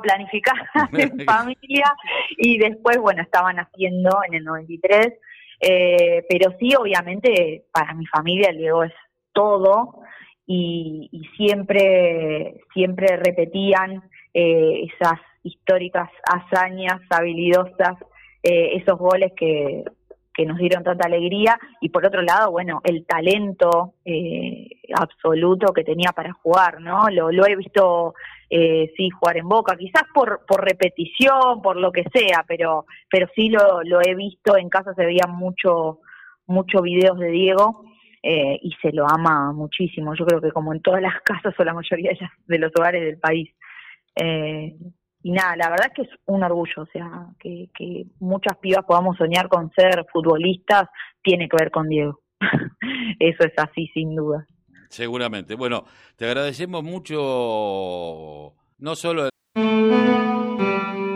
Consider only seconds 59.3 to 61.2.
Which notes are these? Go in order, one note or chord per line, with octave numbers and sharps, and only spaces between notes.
A3
B3
G3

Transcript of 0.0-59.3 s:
planificada en familia y después, bueno, estaban haciendo en el 93, eh, pero sí, obviamente, para mi familia el Diego es todo y, y siempre, siempre repetían eh, esas históricas hazañas habilidosas, eh, esos goles que que nos dieron tanta alegría y por otro lado, bueno, el talento eh, absoluto que tenía para jugar, ¿no? Lo, he visto, eh, sí, jugar en Boca, quizás por, por repetición, por lo que sea, pero, pero sí lo, lo he visto, en casa se veían mucho, muchos videos de Diego eh, y se lo ama muchísimo, yo creo que como en todas las casas o la mayoría de los hogares del país. Eh, y nada, la verdad es que es un orgullo, o sea, que, que muchas pibas podamos soñar con ser futbolistas, tiene que ver con Diego. Eso es así, sin duda. Seguramente. Bueno, te agradecemos mucho, no solo